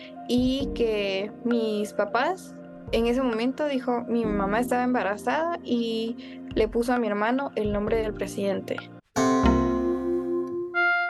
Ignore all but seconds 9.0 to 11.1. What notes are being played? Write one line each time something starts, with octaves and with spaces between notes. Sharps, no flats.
C3 A4 F#5
C2 A#3 F4
F5